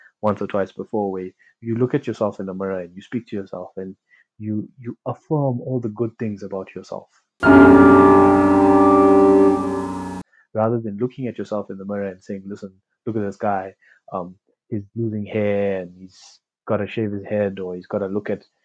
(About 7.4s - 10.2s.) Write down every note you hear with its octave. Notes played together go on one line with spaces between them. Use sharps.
B1 F#2 G3 D4 G4 F6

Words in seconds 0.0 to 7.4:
once or twice before, where you look at yourself in the mirror and you speak to yourself and you you affirm all the good things about yourself